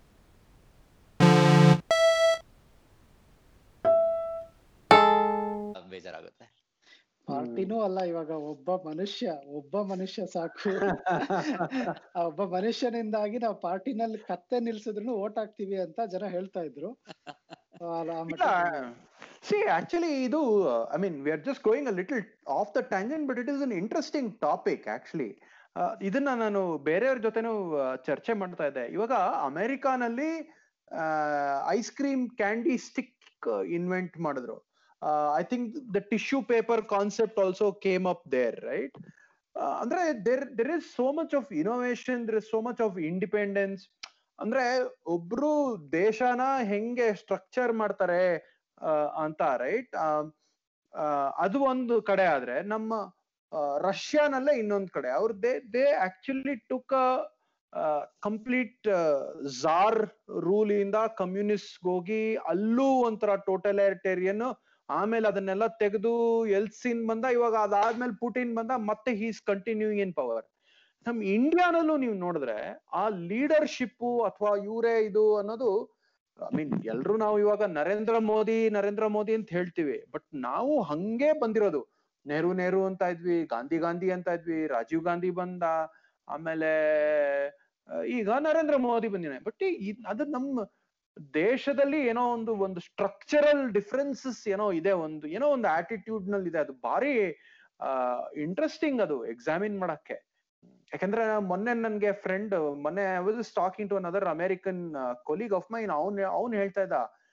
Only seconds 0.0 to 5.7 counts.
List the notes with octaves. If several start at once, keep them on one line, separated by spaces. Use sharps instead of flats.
D3 F3
E5
E5
G#3 A4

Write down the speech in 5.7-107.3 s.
ಬೇಜಾರಾಗುತ್ತೆ. ಪಾರ್ಟಿನೂ ಅಲ್ಲ ಇವಾಗ ಒಬ್ಬ ಮನುಷ್ಯ ಒಬ್ಬ ಮನುಷ್ಯ ಸಾಕು. ಆ ಒಬ್ಬ ಮನುಷ್ಯನಿಂದಾಗಿ ನಾವು ಪಾರ್ಟಿನಲ್ಲಿ ಕತ್ತೆ ನಿಲ್ಸಿದ್ರು ಓಟ್ ಹಾಕ್ತಿವಿ ಅಂತ ಜನ ಹೇಳ್ತಾ ಇದ್ರು. ಸಿ ಆಕ್ಚುಲಿ ಇದು I mean we are just going a little off the tangent but it is an interesting topic actually ಇದನ್ನ ನಾನು ಬೇರೆಯವ್ರ ಜೊತೆನೂ ಚರ್ಚೆ ಮಾಡ್ತಾ ಇದ್ದೆ. ಇವಾಗ ಅಮೆರಿಕಾನಲ್ಲಿ ice cream candy stick invent ಮಾಡಿದ್ರು. I think the tissue paper concept also came up there right ಅಂದ್ರೆ there there is so much of innovation there is so much of independence ಅಂದ್ರೆ ಒಬ್ರು ದೇಶನ ಹೆಂಗೆ ಸ್ಟ್ರಕ್ಚರ್ ಮಾಡ್ತಾರೆ ಅಂತ ರೈಟ್ ಅದು ಒಂದು ಕಡೆ ಆದ್ರೆ ನಮ್ಮ ರಷ್ಯಾನಲ್ಲೇ ಇನ್ನೊಂದ್ ಕಡೆ. ಅವ್ರು they they actually took complete tsar rule ಇಂದ ಕಮ್ಯುನಿಸ್ಟ್ ಹೋಗಿ ಅಲ್ಲೂ ಒಂಥರ ಟೋಟಲೈಟೇರಿಯನ್ ಆಮೇಲೆ ಅದನ್ನೆಲ್ಲ ತೆಗೆದು ಎಲ್ಸಿನ್ ಬಂದ, ಇವಾಗ ಅದಾದ್ಮೇಲೆ ಪುಟಿನ್ ಬಂದ, ಮತ್ತೆ ಹೀಸ್ ಕಂಟಿನ್ಯೂಯಿಂಗ್ ಇನ್ ಪವರ್ ನಮ್ ಇಂಡಿಯಾನಲ್ಲೂ ನೀವು ನೋಡಿದ್ರೆ ಆ ಲೀಡರ್ಶಿಪ್ ಅಥವಾ ಇವರೇ ಇದು ಅನ್ನೋದು ಐ ಮೀನ್ ಎಲ್ರು ನಾವು ಇವಾಗ ನರೇಂದ್ರ ಮೋದಿ ನರೇಂದ್ರ ಮೋದಿ ಅಂತ ಹೇಳ್ತೀವಿ ಬಟ್ ನಾವು ಹಂಗೆ ಬಂದಿರೋದು. ನೆಹರು ನೆಹರು ಅಂತ ಇದ್ವಿ, ಗಾಂಧಿ ಗಾಂಧಿ ಅಂತ ಇದ್ವಿ, ರಾಜೀವ್ ಗಾಂಧಿ ಬಂದ, ಆಮೇಲೆ ಈಗ ನರೇಂದ್ರ ಮೋದಿ ಬಂದಿನ ಬಟ್ ಅದು ನಮ್ಮ ದೇಶದಲ್ಲಿ ಏನೋ ಒಂದು ಒಂದು ಸ್ಟ್ರಕ್ಚರಲ್ ಡಿಫ್ರೆನ್ಸಸ್ ಏನೋ ಇದೆ ಒಂದು ಏನೋ ಒಂದು ಆಟಿಟ್ಯೂಡ್ನಲ್ಲಿ ಇದೆ ಅದು ಭಾರಿ ಇಂಟ್ರೆಸ್ಟಿಂಗ್ ಅದು ಎಕ್ಸಾಮಿನ್ ಮಾಡಕ್ಕೆ. ಯಾಕಂದ್ರೆ ಮೊನ್ನೆ ನನ್ಗೆ ಫ್ರೆಂಡ್ ಮೊನ್ನೆ I was talking to another American colleague of mine ಅವ್ನ್ ಅವ್ನ್ ಹೇಳ್ತಾ ಇದ್ದ